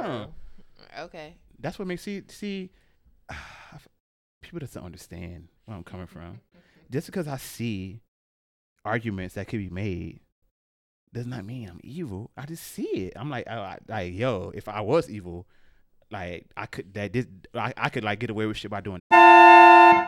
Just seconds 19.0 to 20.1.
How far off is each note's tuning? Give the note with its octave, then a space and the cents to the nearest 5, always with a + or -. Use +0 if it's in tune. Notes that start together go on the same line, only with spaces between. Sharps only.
F4 -35 F5 +40 A5 +30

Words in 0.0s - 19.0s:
bro. Okay. That's what makes see see. people just don't understand where I'm coming from. Just because I see arguments that could be made does not mean I'm evil. I just see it. I'm like, I, I, like, yo, if I was evil, like I could that this I, I could like get away with shit by doing